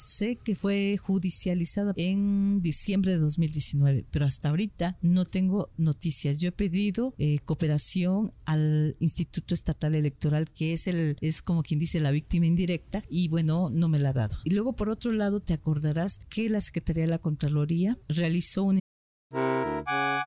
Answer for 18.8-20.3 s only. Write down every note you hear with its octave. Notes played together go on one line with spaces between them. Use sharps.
C3 E4 A#4
D2
C#3 F#5 G#5 D6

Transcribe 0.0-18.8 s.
Sé que fue judicializada en diciembre de 2019, pero hasta ahorita no tengo noticias. Yo he pedido eh, cooperación al Instituto Estatal Electoral, que es el, es como quien dice la víctima indirecta, y bueno, no me la ha dado. Y luego por otro lado te acordarás que la Secretaría de la Contraloría realizó una